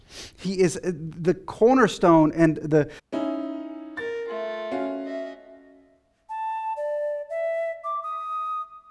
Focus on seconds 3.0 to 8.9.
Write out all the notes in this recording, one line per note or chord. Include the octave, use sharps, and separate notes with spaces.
C#4 D#4 E4
A#4 A6
A3 F4
C#4 F#4 F5
D#5 E5
A5
D5
E5
D6
D#6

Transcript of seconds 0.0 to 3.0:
He is the cornerstone and the,